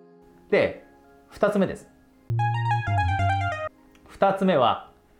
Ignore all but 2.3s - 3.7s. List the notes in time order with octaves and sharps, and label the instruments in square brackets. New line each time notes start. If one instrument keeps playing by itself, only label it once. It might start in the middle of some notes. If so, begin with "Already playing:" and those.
Already playing: [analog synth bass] A#2
[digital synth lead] G#5
A#5
A#5
G#5
[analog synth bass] G#2 [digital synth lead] F5
[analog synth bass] G2 [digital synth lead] G#5
[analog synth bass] F2
[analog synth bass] G2 [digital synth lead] G5
[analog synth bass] G2 [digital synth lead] F5
[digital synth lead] G5
F5
D#5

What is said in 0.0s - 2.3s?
で、二つ目です。